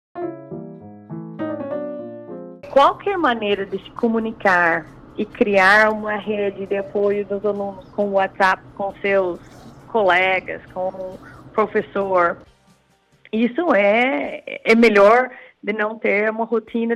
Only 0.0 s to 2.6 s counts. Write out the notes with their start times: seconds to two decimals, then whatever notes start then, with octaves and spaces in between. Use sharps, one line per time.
0.15 F4
0.22 C#3 E4
0.51 E3 G3 A#3
0.80 G#2
1.10 E3 A3
1.39 A2 D#4
1.49 D4
1.60 C#4
1.69 F#3 B3 D4
1.99 A#2
2.28 F3 G#3 C4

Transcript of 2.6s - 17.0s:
qualquer maneira de se comunicar e criar uma rede de apoio dos alunos com o WhatsApp, com seus colegas, com o professor, isso é, é melhor de não ter uma rotina